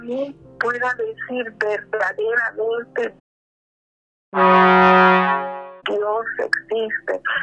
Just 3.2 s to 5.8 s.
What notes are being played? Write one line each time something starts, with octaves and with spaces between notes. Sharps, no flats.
C#3 F#3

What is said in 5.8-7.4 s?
Dios existe.